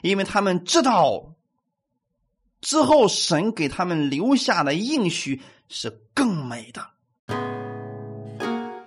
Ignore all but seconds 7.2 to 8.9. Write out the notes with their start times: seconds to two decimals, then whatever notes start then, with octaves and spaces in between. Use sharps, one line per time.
7.29 A2 C#3 G#3 B3
8.40 A#3 F#4 G#4 G#5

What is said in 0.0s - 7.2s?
因为他们知道，之后神给他们留下的应许是更美的，